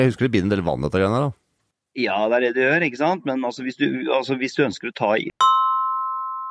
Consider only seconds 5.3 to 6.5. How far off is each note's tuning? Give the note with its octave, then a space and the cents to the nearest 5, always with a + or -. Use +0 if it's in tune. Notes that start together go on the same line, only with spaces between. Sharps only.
C6 +5 E6 -20